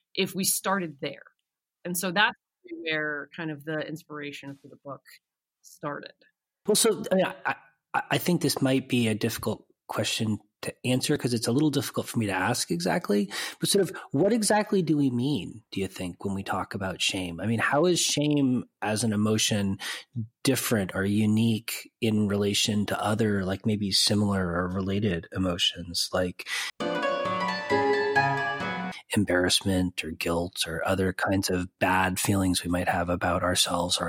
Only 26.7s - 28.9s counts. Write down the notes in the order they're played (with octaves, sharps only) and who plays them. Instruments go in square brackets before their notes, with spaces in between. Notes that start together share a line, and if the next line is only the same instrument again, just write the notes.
[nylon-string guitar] F3 B3 D4 [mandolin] D5
[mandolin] B4
C#5
[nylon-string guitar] F#3 [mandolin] D5
[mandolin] B5
A5
[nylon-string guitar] C#4 G#4 [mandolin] B5
[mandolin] A5
[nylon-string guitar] C#3 [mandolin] G#5
[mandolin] D5
[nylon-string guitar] F#3 B3 [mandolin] F#4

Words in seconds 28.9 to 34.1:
embarrassment or guilt or other kinds of bad feelings we might have about ourselves or